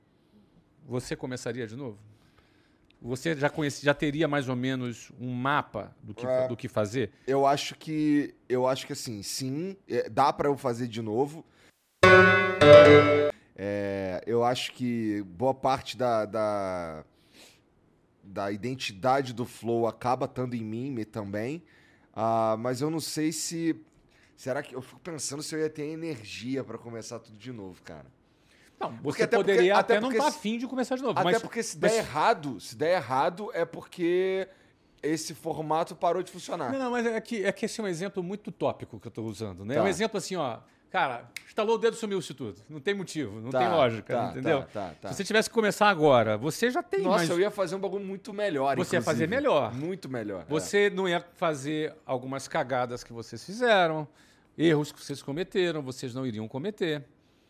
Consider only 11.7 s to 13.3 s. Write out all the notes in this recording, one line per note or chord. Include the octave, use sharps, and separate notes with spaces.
F#3
D3
E3
D3